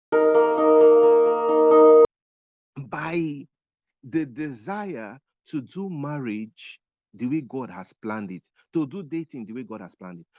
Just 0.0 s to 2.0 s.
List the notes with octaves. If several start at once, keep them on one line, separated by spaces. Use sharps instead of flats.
D#4 A#4
A#3
D#4
A#3
A#3
A#3
D#4
D#4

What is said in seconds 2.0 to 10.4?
by the desire to do marriage the way God has planned it, to do dating the way God has planned it.